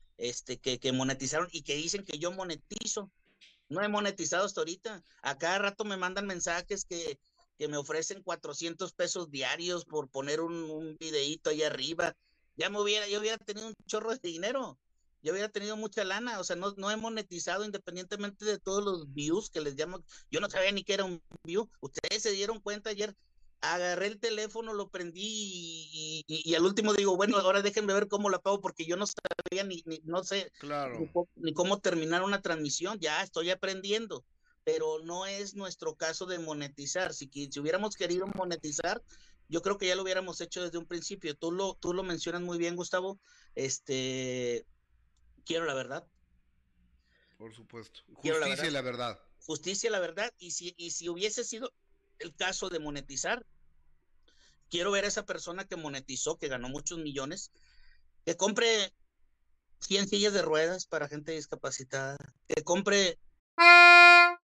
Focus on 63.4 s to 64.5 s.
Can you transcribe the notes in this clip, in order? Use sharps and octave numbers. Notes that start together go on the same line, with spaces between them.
F4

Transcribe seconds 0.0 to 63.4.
este, que, que monetizaron y que dicen que yo monetizo. No he monetizado hasta ahorita. A cada rato me mandan mensajes que, que me ofrecen 400 pesos diarios por poner un, un videíto ahí arriba. Ya me hubiera, yo hubiera tenido un chorro de dinero. Yo hubiera tenido mucha lana. O sea, no, no he monetizado independientemente de todos los views que les llamo. Yo no sabía ni qué era un view. Ustedes se dieron cuenta ayer agarré el teléfono, lo prendí y, al último digo, bueno, ahora déjenme ver cómo lo apago porque yo no sabía ni, no sé ni, cómo terminar una transmisión, ya estoy aprendiendo, pero no es nuestro caso de monetizar. Si, si hubiéramos querido monetizar, yo creo que ya lo hubiéramos hecho desde un principio. Tú lo, tú lo mencionas muy bien, Gustavo. Este, quiero la verdad. Por supuesto. Justicia y la verdad. Justicia y la verdad. Y si, y si hubiese sido el caso de monetizar, quiero ver a esa persona que monetizó, que ganó muchos millones, que compre 100 sillas de ruedas para gente discapacitada, que compre